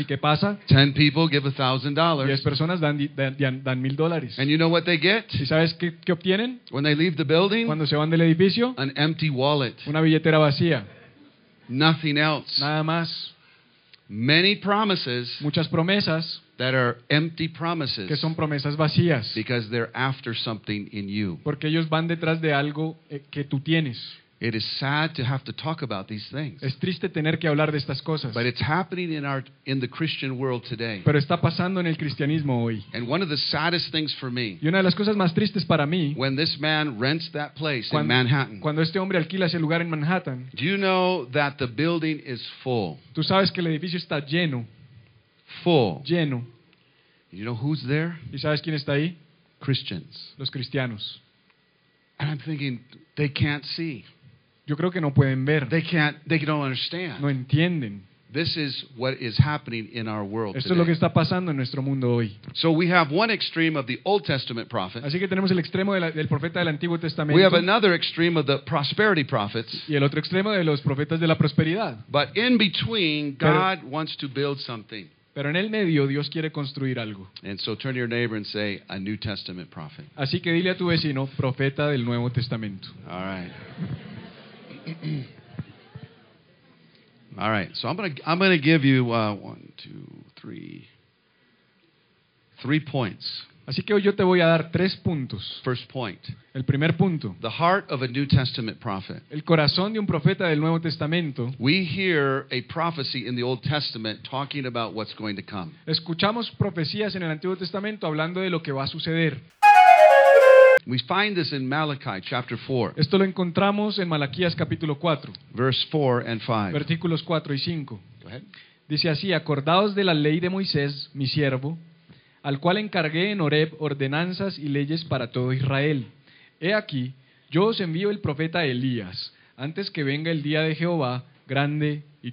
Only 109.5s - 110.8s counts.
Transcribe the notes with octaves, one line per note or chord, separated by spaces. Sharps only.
G#5
F#5
F5
D#5
C#5
C#5
A#4
C5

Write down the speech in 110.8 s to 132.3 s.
We find this in Malachi chapter 4, Esto lo encontramos en Malaquías capítulo 4, verse 4 and 5. versículos 4 y 5. Go ahead. Dice así, acordaos de la ley de Moisés, mi siervo, al cual encargué en Horeb ordenanzas y leyes para todo Israel. He aquí, yo os envío el profeta Elías, antes que venga el día de Jehová, grande y